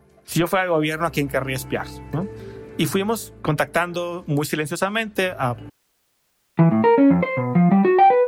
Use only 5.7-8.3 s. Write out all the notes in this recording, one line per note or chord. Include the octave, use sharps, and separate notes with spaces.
E3
A2
A#4
C#4
F2
C5
B2
F3
G3
F#4
G5
B4